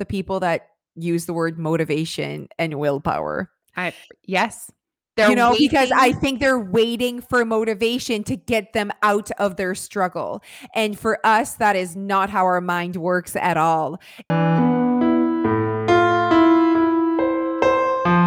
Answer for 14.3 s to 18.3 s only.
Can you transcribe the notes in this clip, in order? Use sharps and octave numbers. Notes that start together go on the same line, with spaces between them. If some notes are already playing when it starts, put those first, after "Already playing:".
Already playing: E3 D4
B3
E4
A2
F4
E4
E4
C5
C5
F3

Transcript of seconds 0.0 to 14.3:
the people that use the word motivation and willpower. I yes. They're you know, waiting. because I think they're waiting for motivation to get them out of their struggle. And for us, that is not how our mind works at all.